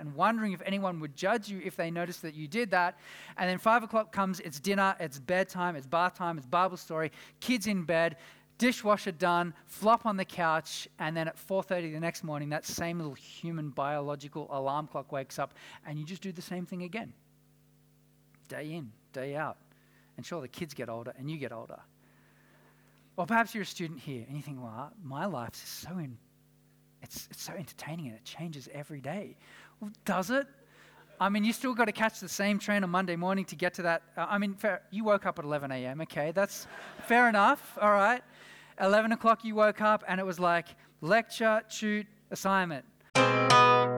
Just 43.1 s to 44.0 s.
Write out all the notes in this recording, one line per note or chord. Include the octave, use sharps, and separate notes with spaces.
B2 G#3 C4
B3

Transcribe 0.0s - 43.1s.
and wondering if anyone would judge you if they noticed that you did that. And then 5 o'clock comes, it's dinner, it's bedtime, it's bath time, it's Bible story, kids in bed dishwasher done, flop on the couch, and then at 4:30 the next morning, that same little human biological alarm clock wakes up, and you just do the same thing again, day in, day out. And sure, the kids get older, and you get older. Or perhaps you're a student here, and you think, well, my life is so in, it's, it's so entertaining, and it changes every day. Well, does it? I mean, you still got to catch the same train on Monday morning to get to that. Uh, I mean, fair, you woke up at 11 a.m., okay? That's fair enough, all right? 11 o'clock you woke up and it was like lecture, shoot, assignment,